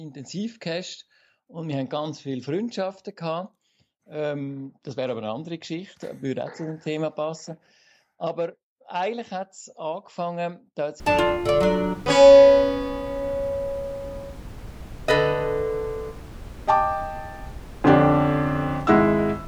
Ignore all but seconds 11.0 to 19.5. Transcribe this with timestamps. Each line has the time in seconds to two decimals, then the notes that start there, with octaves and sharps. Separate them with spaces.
11.06 F2 D4 A5
11.18 F4
11.45 D3 D5
11.60 F#3 D4
12.06 B3 C#4 C#5
15.08 D3 A4 B4 D#5
16.67 D#5 G5 A5 D6
17.84 F2 D3 C#4 D4 G4
18.87 G#1 G#3 E4 F#5 E6